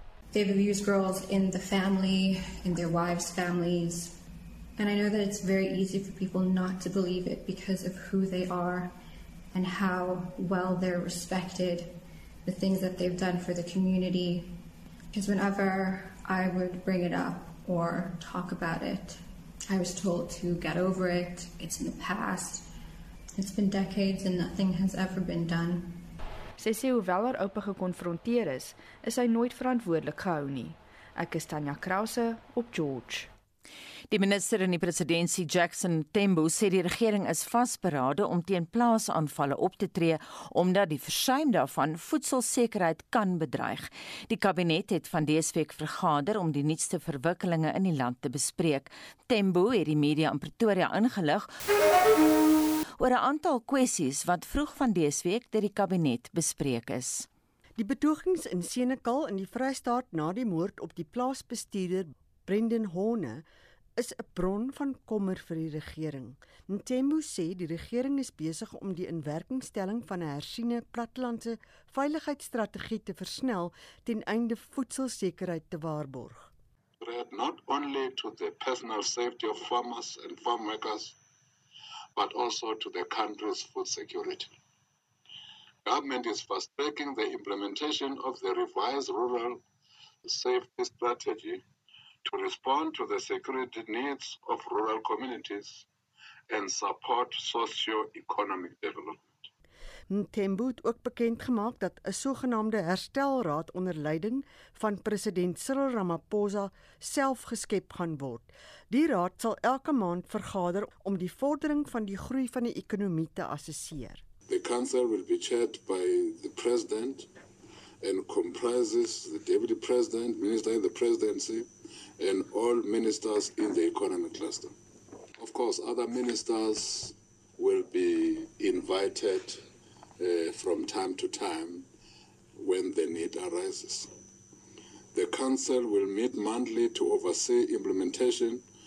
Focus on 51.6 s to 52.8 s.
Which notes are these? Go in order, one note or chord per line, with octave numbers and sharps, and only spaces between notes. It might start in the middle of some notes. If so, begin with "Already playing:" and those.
G#4
D#5
F#5
A4
D#4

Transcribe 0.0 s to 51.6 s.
They've abused girls in the family, in their wives' families. And I know that it's very easy for people not to believe it because of who they are and how well they're respected, the things that they've done for the community. Because whenever I would bring it up or talk about it, I was told to get over it, it's in the past. It's been decades and nothing has ever been done. Sy sê hoewel haar oupa gekonfronteer is, is hy nooit verantwoordelik gehou nie. Ek is Tanya Krause op George. Die minister in die presidentskap Jackson Tembo sê die regering is vasberade om teen plaasaanvalle op te tree omdat die versuim daarvan voedselsekerheid kan bedreig. Die kabinet het van dese week vergader om die nuutste verwikkelinge in die land te bespreek. Tembo het die media in Pretoria ingelig